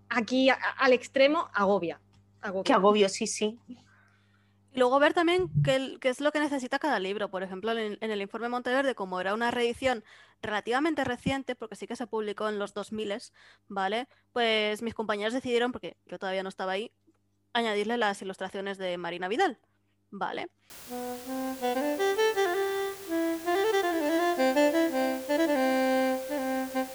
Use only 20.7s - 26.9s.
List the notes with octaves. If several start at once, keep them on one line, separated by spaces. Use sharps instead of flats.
B3
C4
B3
C4
D4
G4
A4
G4
F4
G4
E4
F4
G4
A4
G4
F4
E4
D4
E4
F4
C4
D4
E4
C4
D4
E4
D4
C4
D4
C4
C4